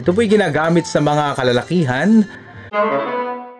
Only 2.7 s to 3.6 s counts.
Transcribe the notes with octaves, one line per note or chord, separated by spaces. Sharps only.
G#3
A3
C#3
E4
B3